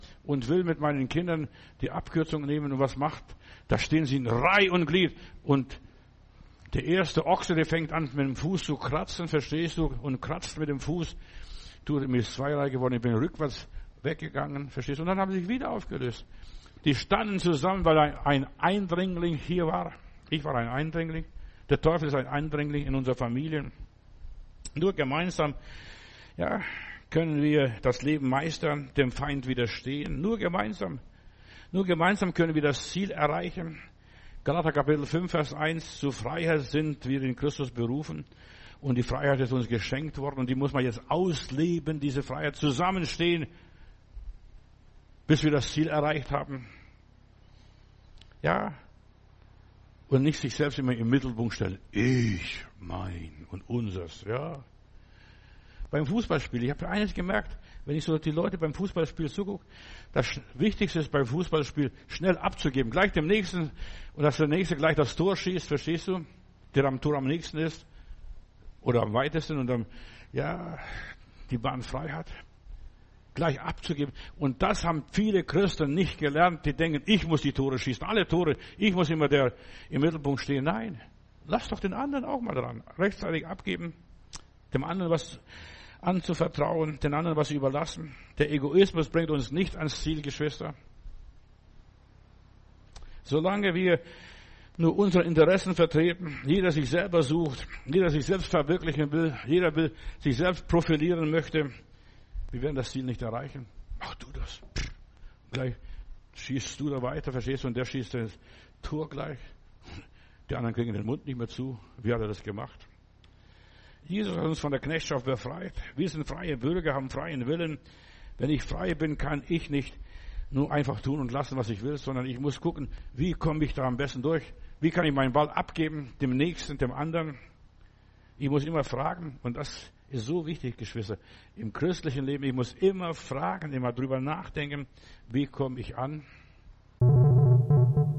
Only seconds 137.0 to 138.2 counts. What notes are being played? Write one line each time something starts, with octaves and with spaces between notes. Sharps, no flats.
B2
D3
B2
D3
B2
D3
B2
D3
B2
D3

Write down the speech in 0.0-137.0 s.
und will mit meinen Kindern die Abkürzung nehmen. Und was macht? Da stehen sie in Reihe und Glied. Und der erste Ochse, der fängt an, mit dem Fuß zu kratzen, verstehst du? Und kratzt mit dem Fuß. Du, mir ist zweierlei geworden, ich bin rückwärts weggegangen, verstehst du? Und dann haben sie sich wieder aufgelöst. Die standen zusammen, weil ein Eindringling hier war. Ich war ein Eindringling. Der Teufel ist ein Eindringling in unserer Familie. Nur gemeinsam ja, können wir das Leben meistern, dem Feind widerstehen. Nur gemeinsam. Nur gemeinsam können wir das Ziel erreichen. Galater Kapitel 5, Vers 1, zu Freiheit sind wir in Christus berufen und die Freiheit ist uns geschenkt worden und die muss man jetzt ausleben, diese Freiheit, zusammenstehen, bis wir das Ziel erreicht haben. Ja, und nicht sich selbst immer im Mittelpunkt stellen. Ich, mein und unseres, ja. Beim Fußballspiel, ich habe eines gemerkt, wenn ich so die Leute beim Fußballspiel zugucke, das Wichtigste ist beim Fußballspiel schnell abzugeben, gleich dem Nächsten und dass der Nächste gleich das Tor schießt, verstehst du? Der am Tor am nächsten ist oder am weitesten und dann, ja, die Bahn frei hat gleich abzugeben. Und das haben viele Christen nicht gelernt. Die denken, ich muss die Tore schießen, alle Tore, ich muss immer der im Mittelpunkt stehen. Nein, lass doch den anderen auch mal dran. Rechtzeitig abgeben, dem anderen was anzuvertrauen, den anderen was überlassen. Der Egoismus bringt uns nicht ans Ziel, Geschwister. Solange wir nur unsere Interessen vertreten, jeder sich selber sucht, jeder sich selbst verwirklichen will, jeder will sich selbst profilieren möchte, wir werden das Ziel nicht erreichen. Mach du das. Gleich schießt du da weiter, verstehst du? Und der schießt das Tor gleich. Die anderen kriegen den Mund nicht mehr zu. Wie hat er das gemacht? Jesus hat uns von der Knechtschaft befreit. Wir sind freie Bürger, haben freien Willen. Wenn ich frei bin, kann ich nicht nur einfach tun und lassen, was ich will, sondern ich muss gucken, wie komme ich da am besten durch? Wie kann ich meinen Ball abgeben, dem Nächsten, dem anderen? Ich muss immer fragen, und das ist so wichtig, Geschwister. Im christlichen Leben, ich muss immer fragen, immer drüber nachdenken, wie komme ich an?